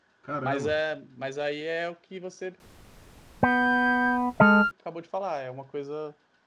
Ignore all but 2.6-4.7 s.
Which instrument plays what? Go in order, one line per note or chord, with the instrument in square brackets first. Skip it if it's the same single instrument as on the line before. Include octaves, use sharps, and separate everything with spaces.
[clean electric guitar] B3 [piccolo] G6
[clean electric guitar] G#3 A4 D#5 [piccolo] F6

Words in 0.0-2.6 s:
Caramba. Mas, é, mas aí é o que você